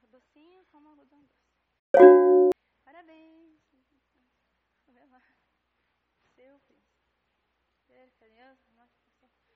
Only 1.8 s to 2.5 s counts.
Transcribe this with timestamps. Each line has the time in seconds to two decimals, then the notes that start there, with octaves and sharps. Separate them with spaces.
1.94 C#5
1.97 F5
2.00 F#4
2.02 D4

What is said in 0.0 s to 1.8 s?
Docinho como algodão doce.